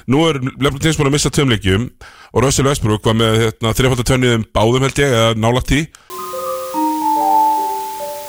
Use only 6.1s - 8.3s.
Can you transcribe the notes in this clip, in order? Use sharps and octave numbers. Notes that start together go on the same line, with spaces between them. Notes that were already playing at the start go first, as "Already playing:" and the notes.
Already playing: F#4 C6
D#6
C5
D#6
D6
D#4 A#5
A5
A4 D5 G5
A5
G4
D5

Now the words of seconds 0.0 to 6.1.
Nú er Lebron James búin að missa tveimleikjum Og Russell Westbrook var með hérna, þrjafaldatönnið báðum held ég Eða nálægt því.